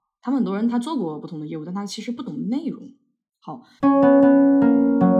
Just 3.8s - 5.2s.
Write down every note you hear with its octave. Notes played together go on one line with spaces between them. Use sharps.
C#4
B3
B3
A#3
F#3